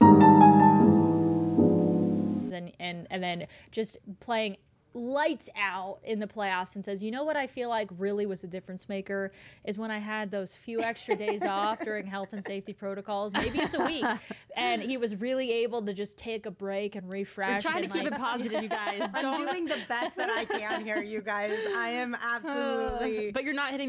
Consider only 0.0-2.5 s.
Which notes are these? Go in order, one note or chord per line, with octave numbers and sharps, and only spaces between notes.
G#2 D#3 G3 A#5
A5
G#5
A5
G#2 E3 G#3
G#2 F3 G#3 B3 D4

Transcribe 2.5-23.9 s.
and and and then just playing." Lights out in the playoffs and says, "You know what I feel like really was a difference maker is when I had those few extra days off during health and safety protocols. Maybe it's a week, and he was really able to just take a break and refresh. We're trying to and, keep it positive, you guys. I'm Don't. doing the best that I can here, you guys. I am absolutely. but you're not hitting